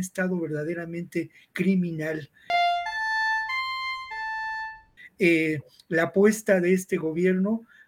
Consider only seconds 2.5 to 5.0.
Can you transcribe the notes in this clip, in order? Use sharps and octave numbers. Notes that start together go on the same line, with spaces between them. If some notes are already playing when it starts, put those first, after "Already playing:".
Already playing: F5
A5
C6
A5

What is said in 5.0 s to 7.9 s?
Eh, la apuesta de este gobierno